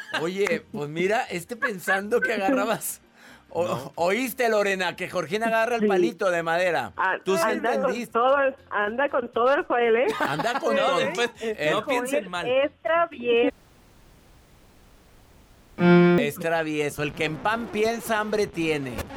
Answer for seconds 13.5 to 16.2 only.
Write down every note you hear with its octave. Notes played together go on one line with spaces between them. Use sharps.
F3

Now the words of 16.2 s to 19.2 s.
Es travieso. El que en pan piensa, hambre tiene.